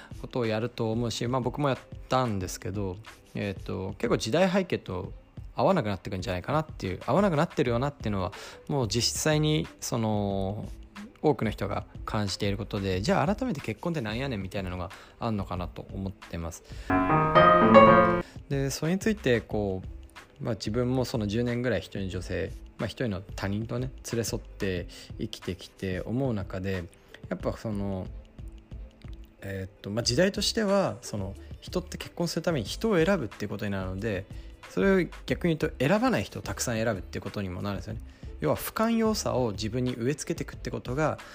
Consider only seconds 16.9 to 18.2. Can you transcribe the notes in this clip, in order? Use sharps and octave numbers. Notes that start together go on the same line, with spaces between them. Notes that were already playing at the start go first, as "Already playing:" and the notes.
Already playing: F#2
D#3
F3 D#5
A2
C#5
F3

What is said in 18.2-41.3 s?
でそれについてこ う、まあ、自分もその10年ぐらい一人女性まあ、一人の他人とね連れ添って 生きてきて思う中でやっぱそのえー、っとまあ、時代としてはその人って結婚するために人を選ぶっていうことになるのでそれを逆に言うと選ばない人をたくさん選ぶっていうことにもなるんですよね。要は不寛容さを自分に植え付けていくってことが